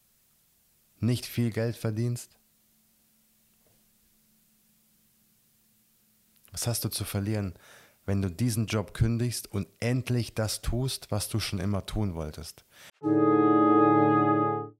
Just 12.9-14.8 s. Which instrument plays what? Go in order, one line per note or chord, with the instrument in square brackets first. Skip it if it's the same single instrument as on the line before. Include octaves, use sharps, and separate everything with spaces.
[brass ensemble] A2 D3 G#4 [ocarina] D#4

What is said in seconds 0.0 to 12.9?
nicht viel Geld verdienst. Was hast du zu verlieren, wenn du diesen Job kündigst und endlich das tust, was du schon immer tun wolltest?